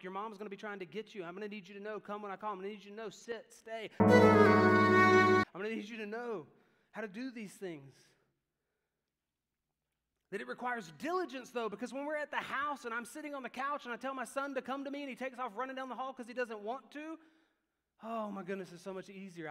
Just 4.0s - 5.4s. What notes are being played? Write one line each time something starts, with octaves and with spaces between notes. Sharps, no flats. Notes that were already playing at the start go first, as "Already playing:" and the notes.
Already playing: G#2 F#3 A3
B4
A4
G#4
F#4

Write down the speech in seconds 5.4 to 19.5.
I'm going to need you to know how to do these things. That it requires diligence, though, because when we're at the house and I'm sitting on the couch and I tell my son to come to me and he takes off running down the hall because he doesn't want to, oh my goodness, it's so much easier.